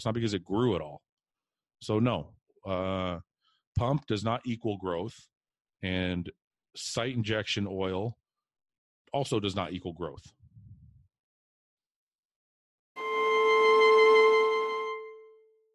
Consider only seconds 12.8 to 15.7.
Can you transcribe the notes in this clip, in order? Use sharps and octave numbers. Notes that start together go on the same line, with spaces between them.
A4 C6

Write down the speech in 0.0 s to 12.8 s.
It's not because it grew at all. So no, uh, pump does not equal growth, and site injection oil also does not equal growth.